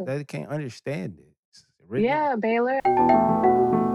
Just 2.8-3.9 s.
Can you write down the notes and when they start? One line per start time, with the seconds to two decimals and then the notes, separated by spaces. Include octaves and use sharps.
2.85 B2 G5
2.97 E2 A5
3.09 A3 E5 G5
3.29 A3
3.43 B2 F#5
3.58 B2
3.73 A3